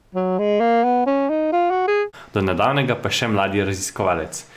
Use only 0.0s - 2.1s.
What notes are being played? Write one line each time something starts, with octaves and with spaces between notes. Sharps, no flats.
F#3
G#3
A#3
B3
C#4
D#4
F4
F#4
G#4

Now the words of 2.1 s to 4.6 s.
Do nedavnega pa še mladi raziskovalec.